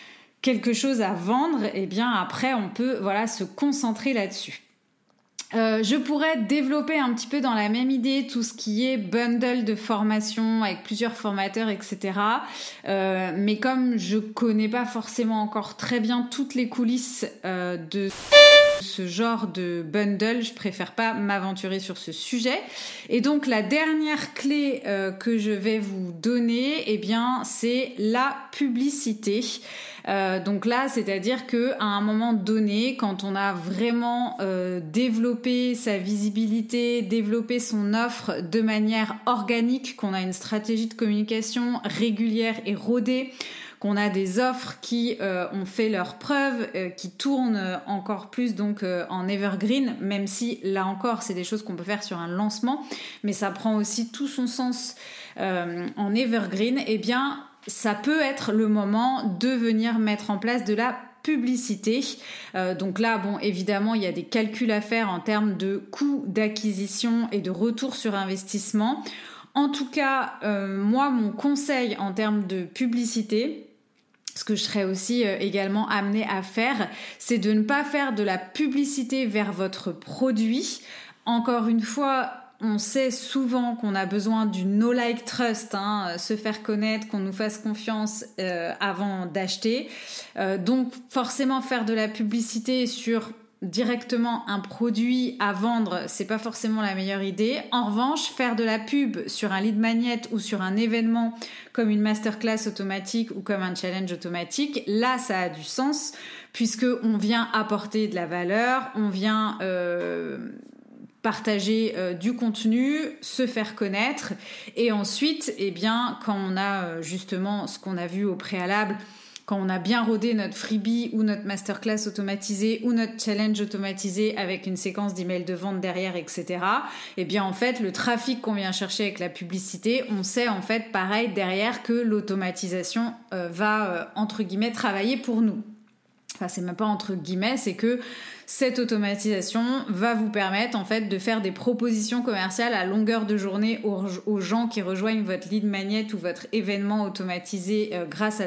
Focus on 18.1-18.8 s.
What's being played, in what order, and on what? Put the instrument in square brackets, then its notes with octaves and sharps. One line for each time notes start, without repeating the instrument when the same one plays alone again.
[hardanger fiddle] D5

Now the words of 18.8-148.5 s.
ce genre de bundle, je préfère pas m'aventurer sur ce sujet. Et donc la dernière clé que je vais vous donner, eh bien, c'est la publicité. Euh, donc là, c'est-à-dire que à un moment donné, quand on a vraiment euh, développé sa visibilité, développé son offre de manière organique, qu'on a une stratégie de communication régulière et rodée, qu'on a des offres qui euh, ont fait leurs preuves, qui tournent encore plus donc en evergreen, même si là encore c'est des choses qu'on peut faire sur un lancement, mais ça prend aussi tout son sens en evergreen. Eh bien, ça peut être le moment de venir mettre en place de la publicité. Euh, donc là, bon, évidemment, il y a des calculs à faire en termes de coût d'acquisition et de retour sur investissement. En tout cas, euh, moi, mon conseil en termes de publicité, ce que je serais aussi euh, également amené à faire, c'est de ne pas faire de la publicité vers votre produit. Encore une fois, on sait souvent qu'on a besoin du no like trust, hein, se faire connaître, qu'on nous fasse confiance euh, avant d'acheter. Euh, donc forcément faire de la publicité sur directement un produit à vendre, c'est pas forcément la meilleure idée. En revanche, faire de la pub sur un lead magnet ou sur un événement comme une masterclass automatique ou comme un challenge automatique, là ça a du sens puisque on vient apporter de la valeur, on vient euh, partager euh, du contenu, se faire connaître et ensuite, eh bien, quand on a euh, justement ce qu'on a vu au préalable, quand on a bien rodé notre freebie ou notre masterclass automatisé ou notre challenge automatisé avec une séquence d'emails de vente derrière, etc. Eh bien, en fait, le trafic qu'on vient chercher avec la publicité, on sait en fait pareil derrière que l'automatisation euh, va entre guillemets travailler pour nous. Enfin, c'est même pas entre guillemets, c'est que cette automatisation va vous permettre en fait de faire des propositions commerciales à longueur de journée aux, gens qui rejoignent votre lead magnet ou votre événement automatisé euh, grâce à